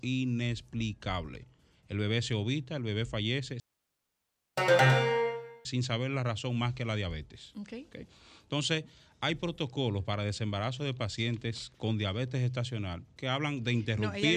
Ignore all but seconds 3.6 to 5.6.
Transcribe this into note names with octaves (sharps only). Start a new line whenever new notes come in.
F#3
F3
C3
A#3